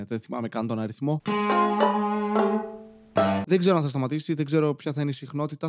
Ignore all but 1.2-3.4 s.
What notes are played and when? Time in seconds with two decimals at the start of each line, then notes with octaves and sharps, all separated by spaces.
1.28 G#3
1.50 C4 F4
1.80 D5 B5
2.35 A3 G4
3.17 G2 E5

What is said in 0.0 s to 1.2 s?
Δεν θυμάμαι καν τον αριθμό.